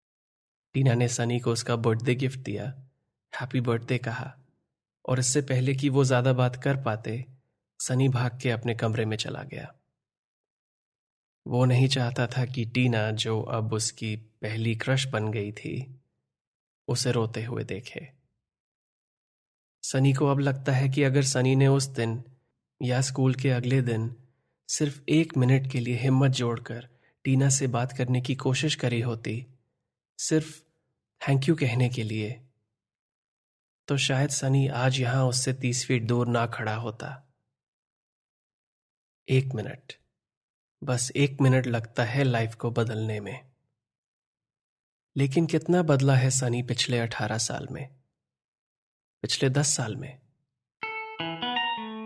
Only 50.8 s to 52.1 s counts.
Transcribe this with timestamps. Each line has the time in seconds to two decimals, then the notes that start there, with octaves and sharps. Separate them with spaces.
50.83 A4
51.20 E3
51.42 B3
51.56 A#5
51.77 A3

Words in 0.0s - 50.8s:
टीना ने सनी को उसका बर्थडे गिफ्ट दिया। हैप्पी बर्थडे कहा। और इससे पहले कि वो ज़्यादा बात कर पाते, सनी भाग के अपने कमरे में चला गया। वो नहीं चाहता था कि टीना, जो अब उसकी पहली क्रश बन गई थी, उसे रोते हुए देखे। सनी को अब लगता है कि अगर सनी ने उस दिन या स्कूल के अगले दिन सिर्फ़ एक मिनट के लिए हिम्मत जोड़कर टीना से बात करने की कोशिश करी होती, सिर्फ़ थैंक यू कहने के लिए। तो शायद सनी आज यहाँ उससे तीस फीट दूर ना खड़ा होता। एक मिनट। बस एक मिनट लगता है लाइफ को बदलने में। लेकिन कितना बदला है सनी पिछले अठारह साल में? पिछले दस साल में?